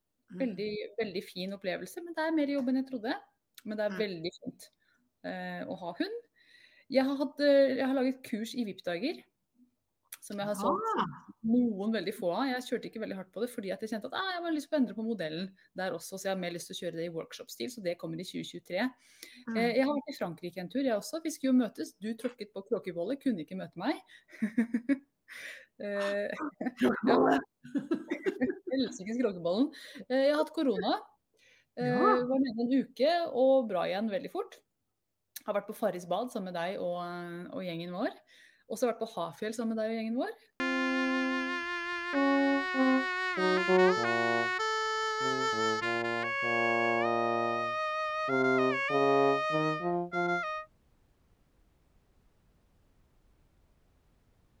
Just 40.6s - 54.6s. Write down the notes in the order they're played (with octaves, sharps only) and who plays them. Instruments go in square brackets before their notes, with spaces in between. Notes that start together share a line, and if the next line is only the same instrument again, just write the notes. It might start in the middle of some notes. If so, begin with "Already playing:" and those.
Already playing: [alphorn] C4 [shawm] F4
[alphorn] C#4 [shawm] F#4
[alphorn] C4
[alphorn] F#3 [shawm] D#4
[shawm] F4
[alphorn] F#3
[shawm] F#4
A4
[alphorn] A#2
[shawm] F#4
A4
[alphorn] C3
A2
[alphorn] A#2 [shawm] F4
[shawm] F4
C#5
[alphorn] A#2
[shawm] D#5
[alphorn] C3 [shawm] F5
[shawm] F5
D#5
C#5
[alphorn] C#3 [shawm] D#5
[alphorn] D#3
F3
[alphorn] F3 [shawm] F5
[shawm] F5
D#5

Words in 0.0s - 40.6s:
Mm. Veldig, veldig fin opplevelse, men det er mer jobb enn jeg trodde. Men det er mm. veldig fint uh, å ha hund. Jeg har, hatt, uh, jeg har laget kurs i VIP-dager som jeg har solgt ah. noen veldig få av. Jeg kjørte ikke veldig hardt på det fordi jeg kjente at ah, jeg var lyst på å endre på modellen der også, så jeg har mer lyst til å kjøre det i workshop-stil, så det kommer i 2023. Mm. Eh, jeg har vært i Frankrike en tur, jeg også. Vi skulle jo møtes. Du tråkket på kråkebollet, kunne ikke møte meg. eh. Helsikes kråkebollen. Eh, jeg har hatt korona. Eh. Var nede en uke og bra igjen veldig fort. Har vært på Farris bad sammen med deg og, og gjengen vår. Også vært på Hafjell sammen med deg og gjengen vår.